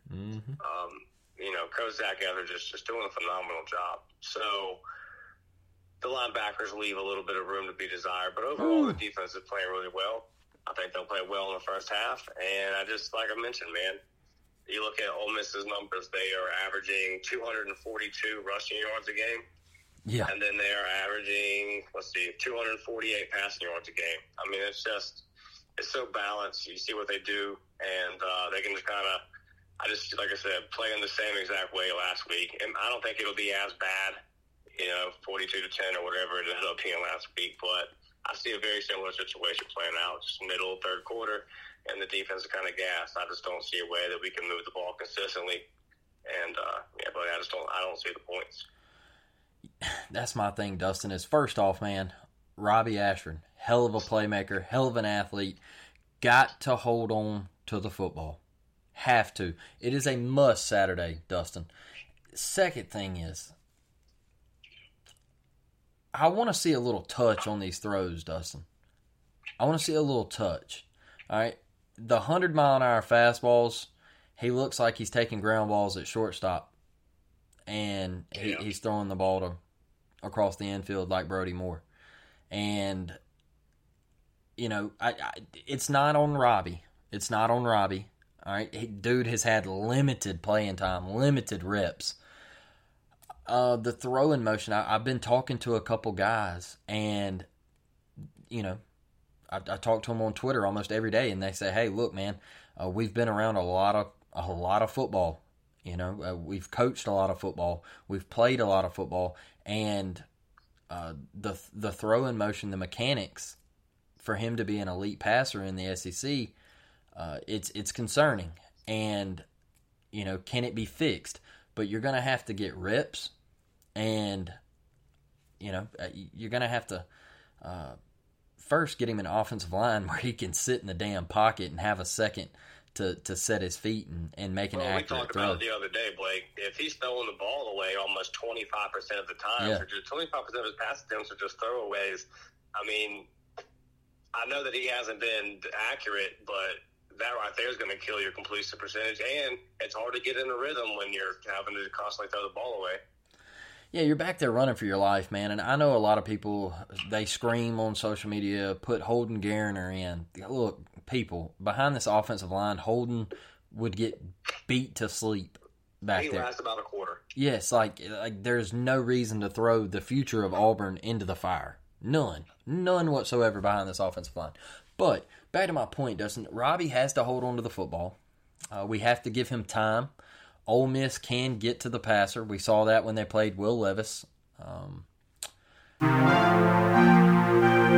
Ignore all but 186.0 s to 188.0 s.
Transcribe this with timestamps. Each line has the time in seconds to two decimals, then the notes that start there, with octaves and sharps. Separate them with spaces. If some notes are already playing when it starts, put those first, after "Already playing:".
Already playing: C3 D#3
186.25 A2 F3 F5
186.93 A#2 F3 G5
187.61 A#2 F3 G5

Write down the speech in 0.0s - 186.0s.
Mm-hmm. Um, you know, Coach Zac Etheridge is just doing a phenomenal job. So the linebackers leave a little bit of room to be desired, but overall Ooh. the defense is playing really well. I think they'll play well in the first half. And I just, like I mentioned, man, you look at Ole Miss's numbers, they are averaging 242 rushing yards a game. Yeah. And then they are averaging, let's see, 248 passing yards a game. I mean, it's just, it's so balanced. You see what they do, and uh, they can just kind of, I just, like I said, play in the same exact way last week. And I don't think it'll be as bad, you know, 42 to 10 or whatever it ended up being last week, but I see a very similar situation playing out, just middle third quarter, and the defense is kind of gassed. I just don't see a way that we can move the ball consistently, and uh, yeah, but I just don't. I don't see the points. That's my thing, Dustin. Is first off, man, Robby Ashford, hell of a playmaker, hell of an athlete, got to hold on to the football. Have to. It is a must Saturday, Dustin. Second thing is, I want to see a little touch on these throws, Dustin. I want to see a little touch. All right. The 100 mile an hour fastballs, he looks like he's taking ground balls at shortstop. And he, yeah. he's throwing the ball to across the infield like Brody Moore. And, you know, I, I, it's not on Robby. It's not on Robby. All right. He, dude has had limited playing time, limited reps. Uh, the throwing motion, I, have been talking to a couple guys, and you know, I, I, talk to them on Twitter almost every day, and they say, "Hey, look, man, uh, we've been around a lot of a lot of football. You know, uh, we've coached a lot of football, we've played a lot of football, and uh, the the throwing motion, the mechanics for him to be an elite passer in the SEC, uh, it's it's concerning, and you know, can it be fixed?" But you're going to have to get reps and you know uh, you're going to have to uh, first get him an offensive line where he can sit in the damn pocket and have a second to, to set his feet and, and make an well, accurate we talked throw. about it the other day, Blake. If he's throwing the ball away almost 25% of the time, yeah. or just 25% of his pass attempts are just throwaways, I mean, I know that he hasn't been accurate, but that right there is going to kill your completion percentage, and it's hard to get in a rhythm when you're having to constantly throw the ball away yeah, you're back there running for your life, man. And I know a lot of people they scream on social media, put Holden Geriner in. Look, people behind this offensive line, Holden would get beat to sleep back there. he there. lasts about a quarter. Yes, like like there's no reason to throw the future of Auburn into the fire. None, none whatsoever behind this offensive line. But back to my point, Dustin. Robby has to hold on to the football. Uh, we have to give him time. Ole Miss can get to the passer. We saw that when they played Will Levis. Um,